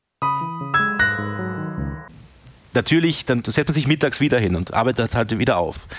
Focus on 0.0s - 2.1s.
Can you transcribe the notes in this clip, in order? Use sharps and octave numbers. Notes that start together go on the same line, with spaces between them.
C#3 B5 D#6
E3
C#3
E6 G#6
G#3
G#2 F#6 A#6
G#2
F#3
D#3
C#2